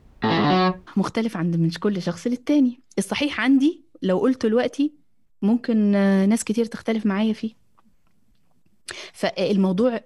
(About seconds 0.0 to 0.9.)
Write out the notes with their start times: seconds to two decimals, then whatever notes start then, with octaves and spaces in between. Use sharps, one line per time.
0.24 A2
0.30 E3
0.37 G#2
0.43 D3
0.50 F#3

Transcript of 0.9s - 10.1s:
مختلف عند من كل شخص للتاني. الصحيح عندي لو قلت دلوقتي ممكن ناس كتير تختلف معايا فيه. فالموضوع